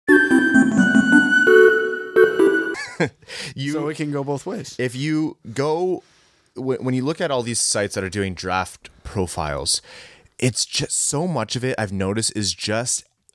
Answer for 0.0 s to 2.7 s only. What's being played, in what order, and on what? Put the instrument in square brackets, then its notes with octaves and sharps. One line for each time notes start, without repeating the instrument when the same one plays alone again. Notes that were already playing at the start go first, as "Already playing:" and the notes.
[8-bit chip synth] D4 F#4 [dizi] A6
[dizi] G6
[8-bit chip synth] C4 E4
A3 C4
A3
[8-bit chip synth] G3 B3 [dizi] F#6
[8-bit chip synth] A3 C4
B3 D4
F#4 A4
[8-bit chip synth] F#4 A4 [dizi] G6
[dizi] F#6
[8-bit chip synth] E4 G4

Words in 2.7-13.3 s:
you so it can go both ways. if you go when when you look at all these sites that are doing draft profiles, it's just so much of it I've noticed is just